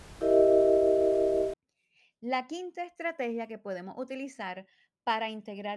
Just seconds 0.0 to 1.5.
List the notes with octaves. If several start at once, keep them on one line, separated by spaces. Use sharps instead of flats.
E4 G4 A#4 D#5 E5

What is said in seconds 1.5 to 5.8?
La quinta estrategia que podemos utilizar para integrar